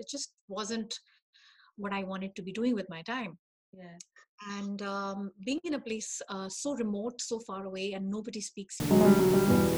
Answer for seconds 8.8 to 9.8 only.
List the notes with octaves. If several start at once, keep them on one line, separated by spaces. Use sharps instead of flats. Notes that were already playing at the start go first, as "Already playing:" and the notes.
Already playing: E1 D#2 D3
F#3 G#3
G#3
G3
F#3
G3
E2 B2 G3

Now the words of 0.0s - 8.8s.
It just wasn't what I wanted to be doing with my time. Yeah. And um, being in a place uh, so remote, so far away, and nobody speaks